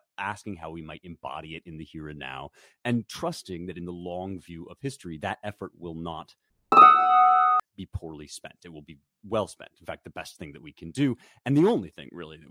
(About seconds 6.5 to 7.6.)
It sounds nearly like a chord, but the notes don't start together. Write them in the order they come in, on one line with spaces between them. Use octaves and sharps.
E6 D#6 F#5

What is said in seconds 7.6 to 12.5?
be poorly spent. It will be well spent. In fact, the best thing that we can do, and the only thing really that